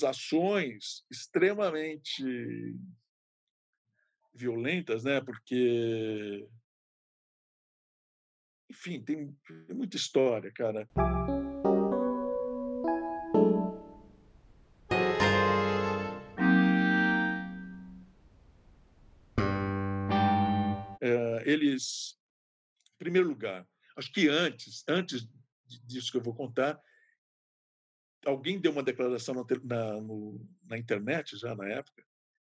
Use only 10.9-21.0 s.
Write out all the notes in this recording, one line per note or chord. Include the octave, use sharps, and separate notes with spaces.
C2 F3 G4 E5 G#5 D6
C#4
G3 C#4 F#4 G4 A#4 D#5
B3 B4 C#5
E4 G#5
F#3 G#3 A3 D4 E4 A4
C3 E3 F#3 F#4 G#4 A4 D#5
G2 F4 A#4 C5
F#3 A#3 C4 D#4 G4 D#6
G2
G#2 G3 G4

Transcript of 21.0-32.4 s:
É, eles, em primeiro lugar, acho que antes, antes disso que eu vou contar, alguém deu uma declaração na, na, no, na internet já na época